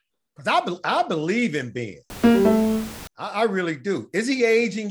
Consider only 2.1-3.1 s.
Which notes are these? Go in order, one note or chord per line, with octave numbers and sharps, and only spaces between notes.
A#3
G3
A3